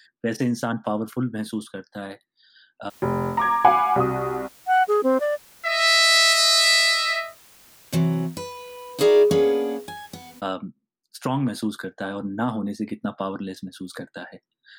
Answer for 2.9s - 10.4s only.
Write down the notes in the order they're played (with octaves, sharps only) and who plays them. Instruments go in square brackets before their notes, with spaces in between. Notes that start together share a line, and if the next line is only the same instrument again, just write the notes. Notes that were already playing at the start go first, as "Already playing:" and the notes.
[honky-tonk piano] F1
A#5 D6 G#6
F5 F#5 G#5 B5 D6
C2 F#4 D#6
[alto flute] F#5
G#4
C4
D5
[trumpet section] D#5 E5
[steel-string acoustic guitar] C3 E3 F#3
B4
D#4 E4 F#4 G#4 A#4 D5
A#3 B3 C#4 D4 G#4 B4
G#5
B3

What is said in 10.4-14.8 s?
स्ट्रांग महसूस करता है और ना होने से कितना पावरलेस महसूस करता है।